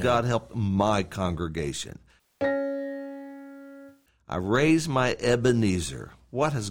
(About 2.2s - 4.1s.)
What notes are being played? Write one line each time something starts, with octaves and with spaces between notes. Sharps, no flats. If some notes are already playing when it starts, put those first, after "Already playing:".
C#4 A#6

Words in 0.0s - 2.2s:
yeah. God helped my congregation?